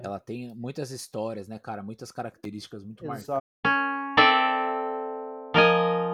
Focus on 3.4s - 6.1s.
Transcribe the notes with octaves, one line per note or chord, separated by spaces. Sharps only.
C#4
C4 A4 D5 E5
F3 A#4 D#5 G#5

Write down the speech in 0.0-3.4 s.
Ela tem muitas histórias, né, cara? Muitas características muito Exato.